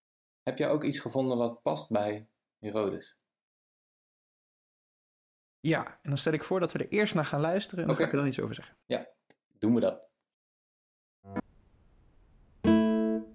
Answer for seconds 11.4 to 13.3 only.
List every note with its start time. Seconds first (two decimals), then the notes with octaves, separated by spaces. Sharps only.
12.64 A3 E4